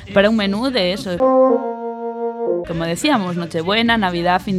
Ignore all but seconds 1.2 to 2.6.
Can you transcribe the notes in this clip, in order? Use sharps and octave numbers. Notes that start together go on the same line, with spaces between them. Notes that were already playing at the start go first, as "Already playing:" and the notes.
Already playing: C4
A#3
F3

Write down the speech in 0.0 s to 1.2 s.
para un menú de eso,